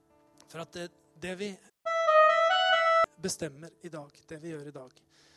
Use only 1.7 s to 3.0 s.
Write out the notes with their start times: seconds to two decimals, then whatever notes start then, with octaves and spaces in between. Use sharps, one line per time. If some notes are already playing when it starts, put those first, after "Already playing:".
1.86 E5
2.07 D#5
2.29 E5
2.50 F#5
2.72 E5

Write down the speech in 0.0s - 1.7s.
for at det, det vi